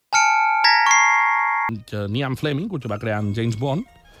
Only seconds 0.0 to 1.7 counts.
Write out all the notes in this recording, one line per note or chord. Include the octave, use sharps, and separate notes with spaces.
G#5 A5 F6 C#7 D7
A#5 G#6 A#6 B6
C#6 C7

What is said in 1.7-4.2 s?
que Ian Fleming, que va crear en James Bond,